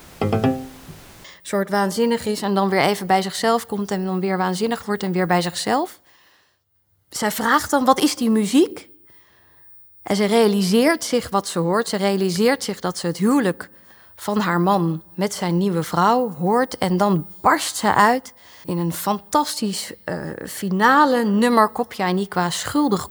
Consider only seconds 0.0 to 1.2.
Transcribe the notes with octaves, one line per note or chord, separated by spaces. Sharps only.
G#2
A2
C3